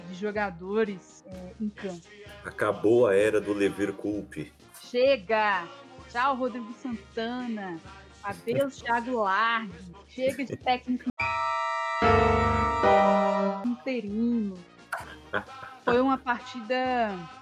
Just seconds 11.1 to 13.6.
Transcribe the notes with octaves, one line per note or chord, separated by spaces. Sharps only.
E5 A#5 D6 D7 D#7
G1 D2 A#3 A4 D5
G3 B4 D#5 G5 B5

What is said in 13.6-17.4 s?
interino. Foi uma partida